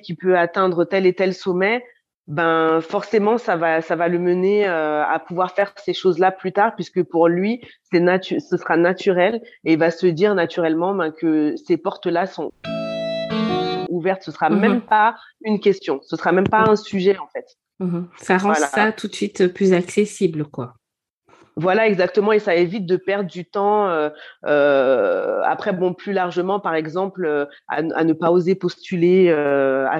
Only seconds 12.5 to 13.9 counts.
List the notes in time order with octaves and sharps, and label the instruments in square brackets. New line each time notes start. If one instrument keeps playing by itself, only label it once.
[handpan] E3 A3 C#4 [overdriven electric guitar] E5
[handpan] F3 [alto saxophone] A3 [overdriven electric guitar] A#3
[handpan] D3 C4 D#4 [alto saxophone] F#4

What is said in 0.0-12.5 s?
qui peut atteindre tel et tel sommet, ben forcément ça va ça va le mener euh, à pouvoir faire ces choses-là plus tard puisque pour lui c'est ce sera naturel et il va se dire naturellement ben, que ces portes-là sont